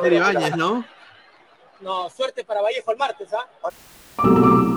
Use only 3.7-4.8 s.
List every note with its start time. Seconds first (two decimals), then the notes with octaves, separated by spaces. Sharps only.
4.19 D6
4.23 C2 B2 F#3 A3 E6
4.36 E6
4.43 D6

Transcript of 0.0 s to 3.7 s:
Era Ibáñez, ¿no? No, suerte para Vallejo el martes, ¿ah?